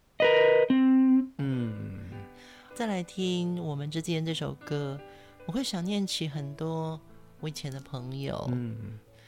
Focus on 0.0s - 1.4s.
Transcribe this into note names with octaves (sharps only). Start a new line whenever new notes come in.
A#4 B4 D#5
C4